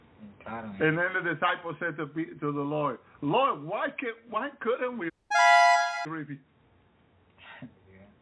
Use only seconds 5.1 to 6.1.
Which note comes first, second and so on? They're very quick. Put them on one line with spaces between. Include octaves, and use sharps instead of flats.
G#5 F5 B5